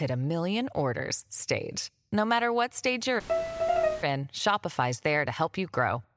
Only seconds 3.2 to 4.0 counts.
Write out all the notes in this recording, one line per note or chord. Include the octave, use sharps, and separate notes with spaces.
E5
E5
F5
E5
D#5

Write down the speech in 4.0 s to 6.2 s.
in, Shopify's there to help you grow.